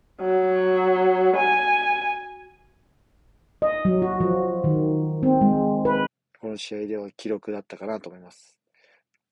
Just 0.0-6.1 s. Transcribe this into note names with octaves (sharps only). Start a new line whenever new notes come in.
F#3
G#5
D#5
F#3
F#4
F3
D#3
C4
G#3
B4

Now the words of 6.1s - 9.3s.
この試合では記録だったかなと思います。